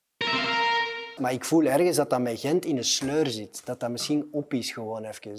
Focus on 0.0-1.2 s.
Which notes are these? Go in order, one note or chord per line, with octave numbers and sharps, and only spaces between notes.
A#4
E5
C4
F5
A#4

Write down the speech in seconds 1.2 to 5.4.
Maar ik voel ergens dat dat met Gent in een sleur zit. Dat dat misschien op is gewoon even.